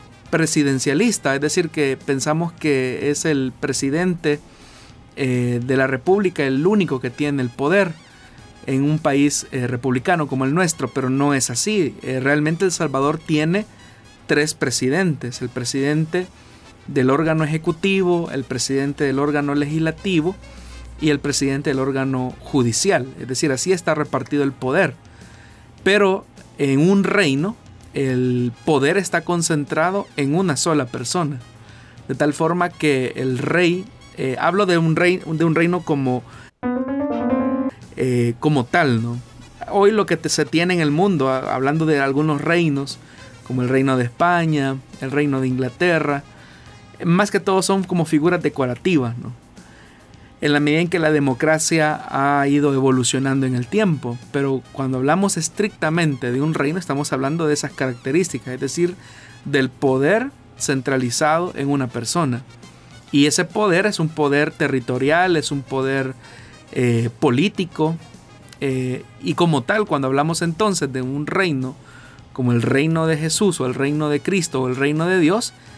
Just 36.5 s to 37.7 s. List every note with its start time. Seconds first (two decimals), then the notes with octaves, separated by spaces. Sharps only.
36.63 B3
36.76 C4
36.88 C#4
37.00 D4
37.10 A#3
37.20 B3
37.30 C4
37.40 C#4